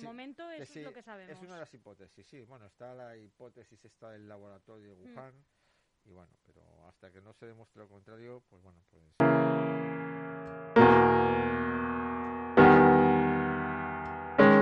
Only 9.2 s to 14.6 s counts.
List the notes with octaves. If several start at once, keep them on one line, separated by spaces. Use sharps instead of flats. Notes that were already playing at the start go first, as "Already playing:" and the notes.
Already playing: C#3 E3 A#3
E2 B2 A#3
E2 D#3 G3 B3
D#3 G#3 C#4